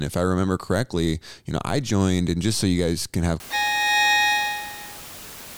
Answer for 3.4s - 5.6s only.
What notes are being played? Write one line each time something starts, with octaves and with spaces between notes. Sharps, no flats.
G#5 A#6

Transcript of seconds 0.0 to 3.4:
If I remember correctly, you know, I joined, and just so you guys can have